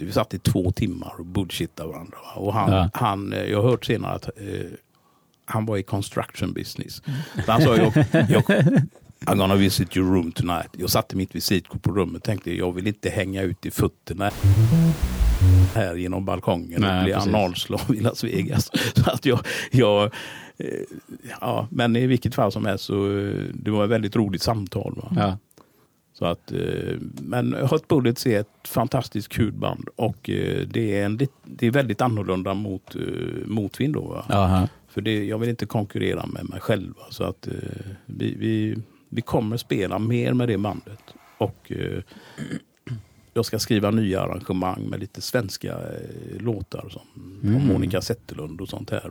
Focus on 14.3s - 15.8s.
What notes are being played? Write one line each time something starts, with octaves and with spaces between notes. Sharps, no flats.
G2
A2
E3
B1
A1
F#2